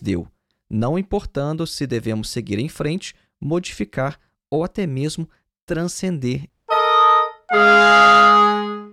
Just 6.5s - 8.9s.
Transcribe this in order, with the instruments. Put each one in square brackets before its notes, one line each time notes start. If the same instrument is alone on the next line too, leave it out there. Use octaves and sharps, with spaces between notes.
[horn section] A4 A#4 D#5
[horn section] G#3 G#4 [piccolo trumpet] F5